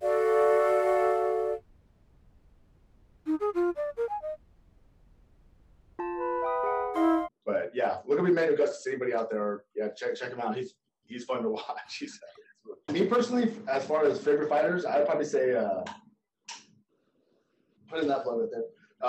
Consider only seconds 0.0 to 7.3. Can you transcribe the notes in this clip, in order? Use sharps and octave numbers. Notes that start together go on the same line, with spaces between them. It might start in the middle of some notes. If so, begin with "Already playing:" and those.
F#4 A4 D5 F5
D#4
G#4
F4
D5
A#4
G#5
D#5
F4 A5
B4
E5 G5 D#6
G#4 F#5
E4 D#5 F5 C6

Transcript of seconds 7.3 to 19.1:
but yeah, look up Emmanuel Augustus. Anybody out there? Yeah, check check him out. He's he's fun to watch. He's, me personally, as far as favorite fighters, I'd probably say uh, put in that plug right there.